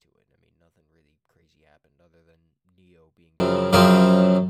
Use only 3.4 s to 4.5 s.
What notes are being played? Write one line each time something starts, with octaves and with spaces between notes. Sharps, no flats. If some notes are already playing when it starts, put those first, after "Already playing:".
Already playing: F#2 C#3 F3 C4
F#2 C#3 F3 C4 F4